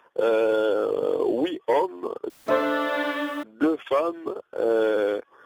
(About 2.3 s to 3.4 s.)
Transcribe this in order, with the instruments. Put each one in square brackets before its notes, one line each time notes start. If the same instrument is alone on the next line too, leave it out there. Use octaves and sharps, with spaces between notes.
[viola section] D4 [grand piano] A4 C5 [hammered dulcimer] E5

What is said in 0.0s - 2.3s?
euh, huit hommes,